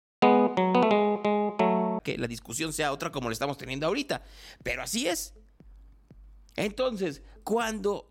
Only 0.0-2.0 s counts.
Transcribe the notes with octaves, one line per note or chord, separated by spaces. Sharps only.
G#3 B3
F#3
B3
A3
G#3
G#3
F#3 A3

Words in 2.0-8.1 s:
que la discusión sea otra como la estamos teniendo ahorita. Pero así es. Entonces, cuando